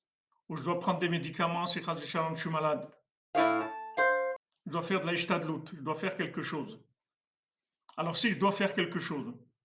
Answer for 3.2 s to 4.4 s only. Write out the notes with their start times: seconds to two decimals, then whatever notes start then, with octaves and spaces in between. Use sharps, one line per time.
3.35 A2 E4 C#5 F5
3.61 A5
3.97 C5 F5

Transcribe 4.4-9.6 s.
Je dois faire de la ishtadlut. Je dois faire quelque chose. Alors, si je dois faire quelque chose,